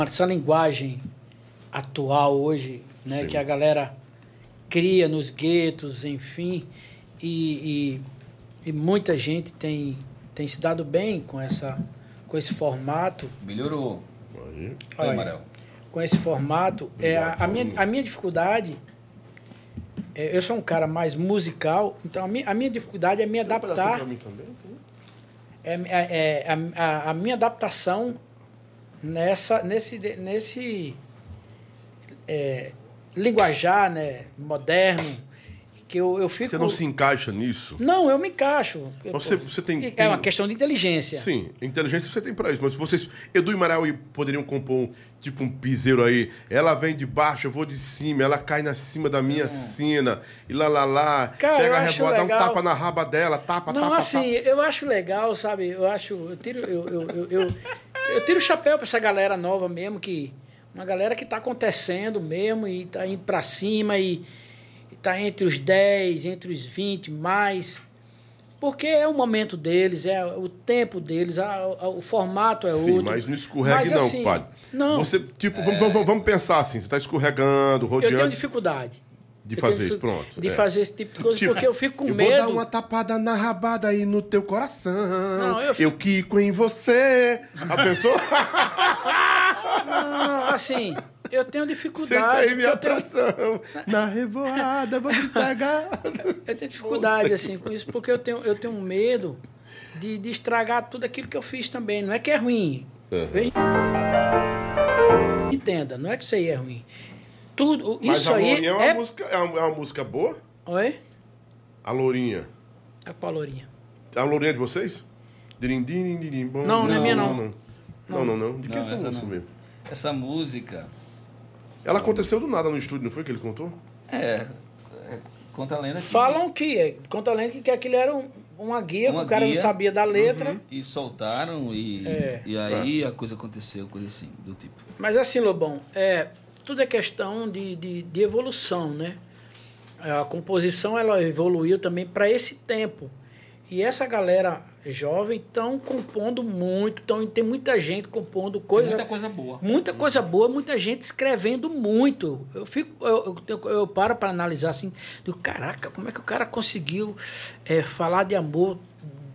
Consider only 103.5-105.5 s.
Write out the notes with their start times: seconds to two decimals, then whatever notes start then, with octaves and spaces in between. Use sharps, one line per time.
103.55 A2 F3 D#4 G4
103.74 A4 C5
103.94 D#5 G5
104.12 D5 F5
104.32 F4 A4
104.77 D5
104.88 C5
104.98 A#4
105.09 F2 D#3 G3 F4 A4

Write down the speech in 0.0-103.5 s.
essa linguagem atual hoje, né, que a galera cria nos guetos, enfim, e, e, e, muita gente tem, tem se dado bem com, essa, com esse formato. Melhorou. Aí. Olha, com esse formato, é, a, a, minha, a minha dificuldade é, eu sou um cara mais musical, então a minha, a minha dificuldade é me adaptar. É, é, é a, a, minha adaptação nessa, nesse, nesse é, linguajar né, moderno que eu, eu fico... Você não se encaixa nisso? Não, eu me encaixo. Você, você tem, é tem... uma questão de inteligência. Sim, inteligência você tem para isso. Mas vocês, Edu e Maral poderiam compor um, tipo um piseiro aí. Ela vem de baixo, eu vou de cima. Ela cai na cima da minha é. cena. E lá, lá, lá. Cara, pega a reboada, dá um tapa na raba dela. Tapa, não, tapa, assim, tapa. eu acho legal, sabe? Eu acho... Eu tiro, eu, eu, eu, eu, eu tiro o chapéu para essa galera nova mesmo, que... Uma galera que está acontecendo mesmo e está indo para cima e está entre os 10, entre os 20, mais. Porque é o momento deles, é o tempo deles, a, a, o formato é Sim, outro. mas não escorregue mas, não, assim, padre. Não. Você, tipo, é... vamos, vamos, vamos, pensar assim, você está escorregando, rodeando... Eu tenho dificuldade. De fazer isso, pronto. De é. fazer esse tipo de coisa, tipo, porque eu fico com eu medo. Vou dar uma tapada na rabada aí no teu coração. Não, eu, fico... eu quico em você. A pessoa? Não, assim, eu tenho dificuldade. Senta aí minha tenho... pressão. Na revoada, vou te pegar. eu tenho dificuldade, assim, com isso, porque eu tenho, eu tenho medo de, de estragar tudo aquilo que eu fiz também. Não é que é ruim. Uhum. Veja